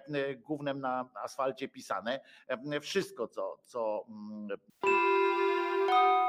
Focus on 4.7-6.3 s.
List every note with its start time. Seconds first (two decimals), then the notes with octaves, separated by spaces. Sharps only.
4.83 F4 G4 B5 E7
5.88 F#5 D#6